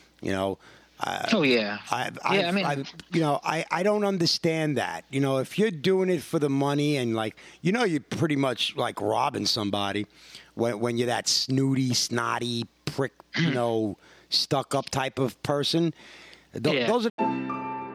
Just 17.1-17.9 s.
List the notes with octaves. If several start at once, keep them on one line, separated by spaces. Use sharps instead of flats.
C3 G3 C4 E4 A5
D6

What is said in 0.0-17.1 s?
You know, Uh, oh yeah I, Yeah, I mean- you know, I, I don't understand that. You know, if you're doing it for the money and like, you know, you're pretty much like robbing somebody when when you're that snooty, snotty prick, you know, stuck up type of person. Th- Yeah. Those are